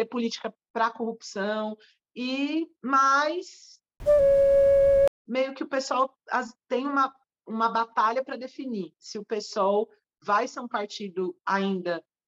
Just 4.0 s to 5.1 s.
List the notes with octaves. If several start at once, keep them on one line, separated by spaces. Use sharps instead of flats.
D5
C#5